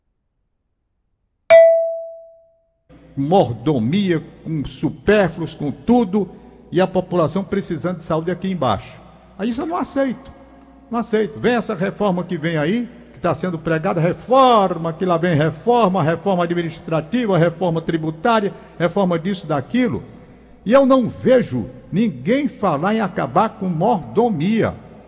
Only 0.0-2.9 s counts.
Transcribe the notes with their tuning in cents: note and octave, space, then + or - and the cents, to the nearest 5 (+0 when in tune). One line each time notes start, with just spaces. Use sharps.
E5 +5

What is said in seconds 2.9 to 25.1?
mordomia, com supérfluos, com tudo, e a população precisando de saúde aqui embaixo. Aí isso eu não aceito. Não aceito. Vem essa reforma que vem aí, está sendo pregada, reforma, que lá vem reforma, reforma administrativa, reforma tributária, reforma disso, daquilo. E eu não vejo ninguém falar em acabar com mordomia.